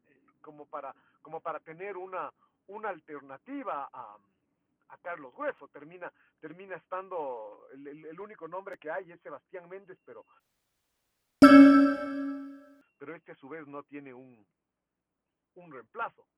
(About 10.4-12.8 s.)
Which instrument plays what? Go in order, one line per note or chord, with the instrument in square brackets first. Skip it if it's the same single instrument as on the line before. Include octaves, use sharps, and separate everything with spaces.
[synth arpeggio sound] C#4 D5 E6 G6 G#6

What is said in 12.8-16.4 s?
pero este a su vez no tiene un un reemplazo.